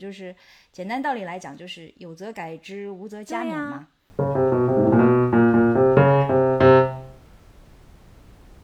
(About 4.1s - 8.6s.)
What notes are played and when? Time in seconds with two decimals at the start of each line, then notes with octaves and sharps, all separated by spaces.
4.19 C#3
4.35 C3
4.52 B2
4.68 C3
4.77 G#2
4.83 A2
4.92 A#2
4.99 B2
5.33 A#2
5.54 A#2
5.75 C3
5.97 C#3
6.29 C3
6.60 C3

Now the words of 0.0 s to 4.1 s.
就是简单道理来讲，就是有则改之，无则加勉嘛。